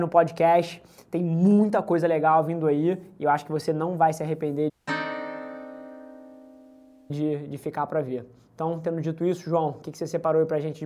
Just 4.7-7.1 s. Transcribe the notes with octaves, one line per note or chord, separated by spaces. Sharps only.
C4 D4 D#4 A4